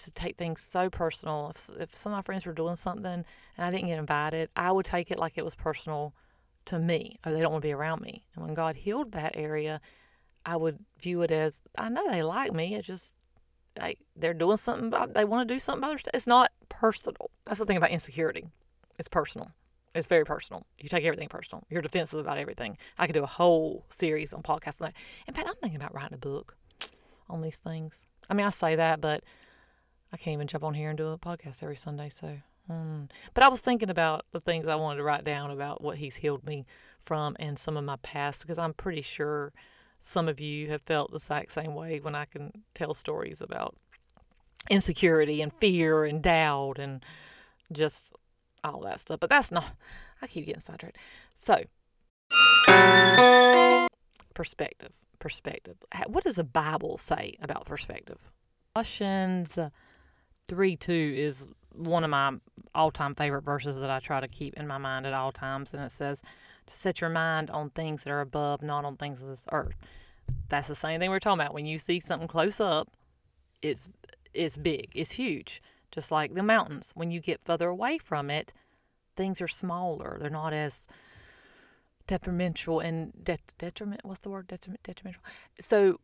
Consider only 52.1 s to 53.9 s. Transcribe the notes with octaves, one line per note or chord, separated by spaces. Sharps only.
D#6 F6
A#2 F#3 G3 A6
B3
F4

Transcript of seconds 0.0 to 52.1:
to take things so personal. If, if some of my friends were doing something and I didn't get invited, I would take it like it was personal to me. Or they don't want to be around me. And when God healed that area, I would view it as I know they like me. It's just they, they're doing something. they want to do something by their. It's not personal. That's the thing about insecurity. It's personal. It's very personal. You take everything personal. You're defensive about everything. I could do a whole series on podcasts on that. In fact, I'm thinking about writing a book on these things. I mean, I say that, but I can't even jump on here and do a podcast every Sunday. So, hmm. but I was thinking about the things I wanted to write down about what He's healed me from and some of my past because I'm pretty sure some of you have felt the exact same way when I can tell stories about insecurity and fear and doubt and just all that stuff. But that's not, I keep getting sidetracked. So,